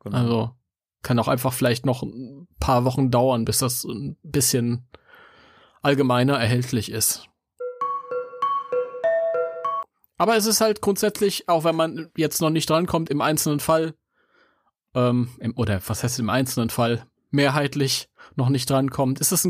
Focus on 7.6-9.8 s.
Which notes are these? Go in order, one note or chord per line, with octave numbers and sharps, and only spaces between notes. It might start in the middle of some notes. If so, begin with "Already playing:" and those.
Already playing: B4
C#6
B4
C#6
B4
E5
B4
C#6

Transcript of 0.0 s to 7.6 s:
genau. Also kann auch einfach vielleicht noch ein paar Wochen dauern, bis das ein bisschen allgemeiner erhältlich ist.